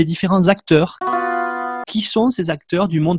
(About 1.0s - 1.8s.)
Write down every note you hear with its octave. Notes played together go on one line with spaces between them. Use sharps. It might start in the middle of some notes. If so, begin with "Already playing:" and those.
F#4
B3
F4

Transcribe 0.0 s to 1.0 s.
des différents acteurs.